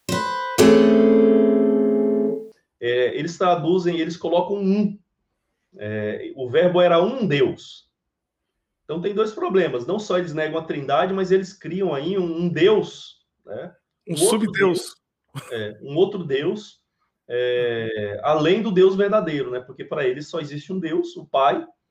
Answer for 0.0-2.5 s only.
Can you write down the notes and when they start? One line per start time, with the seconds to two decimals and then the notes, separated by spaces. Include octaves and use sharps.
0.09 B4 C5
0.58 E3 A3 C4 C#4 G#4 A4